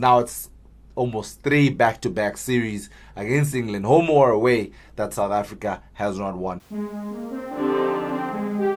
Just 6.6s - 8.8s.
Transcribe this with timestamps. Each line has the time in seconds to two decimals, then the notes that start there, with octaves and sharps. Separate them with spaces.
6.70 G#3
6.90 G#3
7.10 A#3
7.31 C4
7.51 D3 F3 C4 D4 G4
7.71 D#4
7.91 D4
8.11 C4
8.32 G#3
8.58 G4